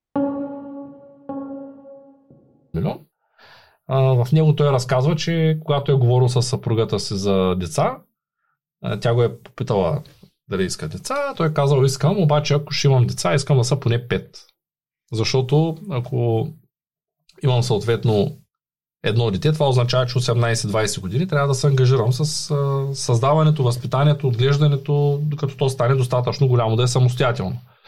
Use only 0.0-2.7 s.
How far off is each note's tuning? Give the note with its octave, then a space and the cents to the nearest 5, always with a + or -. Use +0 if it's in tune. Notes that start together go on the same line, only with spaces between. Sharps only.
C#4 +15
C#4 -15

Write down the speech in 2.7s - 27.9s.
милион. А, в него той разказва, че когато е говорил с съпругата си за деца, тя го е попитала дали иска деца, той е казал искам, обаче ако ще имам деца, искам да са поне 5. Защото ако имам съответно едно дете, това означава, че 18-20 години трябва да се ангажирам с създаването, възпитанието, отглеждането, докато то стане достатъчно голямо да е самостоятелно.